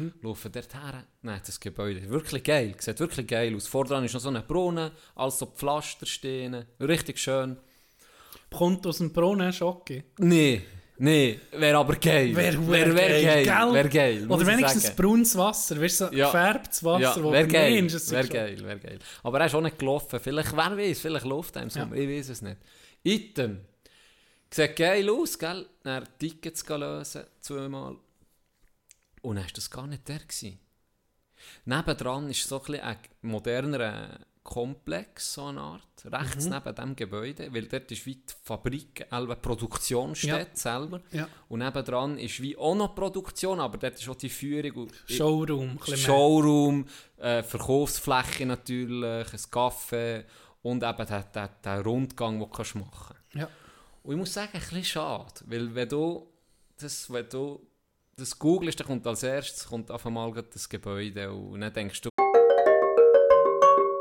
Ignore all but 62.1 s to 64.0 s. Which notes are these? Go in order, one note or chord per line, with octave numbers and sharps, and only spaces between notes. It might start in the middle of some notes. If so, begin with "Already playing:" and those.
G4 G5
A#4 F5
C#5
F5
G4 D#5
G4
A#4
C#5
C#5 C6
G4
C#5 C#6
G4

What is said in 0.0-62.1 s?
Laufen dort her. Nein, das Gebäude, wirklich geil, sieht wirklich geil aus. Vordran ist noch so ein Brunnen, alles so Pflaster stehen, richtig schön. Kommt aus dem Brunnen Schocke. Nee, nee, wäre aber geil. Wäre wär, wär geil, gell? wär geil. Oder wenigstens braunes Wasser. Weißt du, so Ja. gefärbtes Wasser, Ja, wo wäre du geil, wäre ist geil, wäre geil. Aber er ist auch nicht gelaufen. Vielleicht, wer weiß, vielleicht läuft er im Sommer, ich weiß es nicht. Item. Sieht geil aus, gell? Dann Tickets lösen, zweimal. Und dann war das gar nicht der. Gewesen. Nebendran ist so ein, ein modernerer Komplex, so eine Art, rechts Mhm. neben dem Gebäude, weil dort ist wie die Fabrik, eine Produktionsstätte Ja. selber. Ja. Und nebendran ist wie auch noch Produktion, aber dort ist auch die Führung. Showroom. Showroom, äh, Verkaufsfläche natürlich, ein Café und eben der, der, der Rundgang, den du kannst machen Ja. Und ich muss sagen, ein bisschen schade, weil wenn du das, wenn du das googelst, dann kommt als erstes kommt auf einmal das Gebäude und dann denkst du,